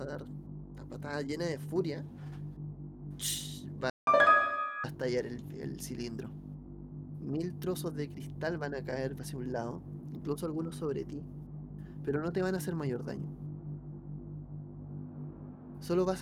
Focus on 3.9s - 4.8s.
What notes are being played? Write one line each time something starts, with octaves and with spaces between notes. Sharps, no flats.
D6
D5
G#6
D#6